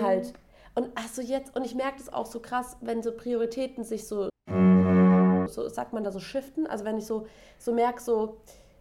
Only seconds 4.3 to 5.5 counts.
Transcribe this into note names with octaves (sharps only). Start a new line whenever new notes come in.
F#2
F#2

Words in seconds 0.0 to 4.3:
halt. Und also jetzt, und ich merke das auch so krass, wenn so Prioritäten sich so,